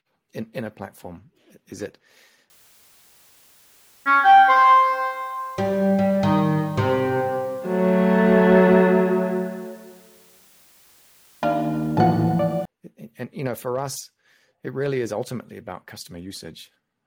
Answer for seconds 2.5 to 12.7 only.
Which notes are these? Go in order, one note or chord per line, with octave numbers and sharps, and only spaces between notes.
C#4
G5
C5
G3
G3
D#3
C3
F#3 A3
D#2 D4 F5
A2 E3 F3 F#5 A5
D5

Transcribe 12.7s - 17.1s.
and you know for us, it really is ultimately about customer usage.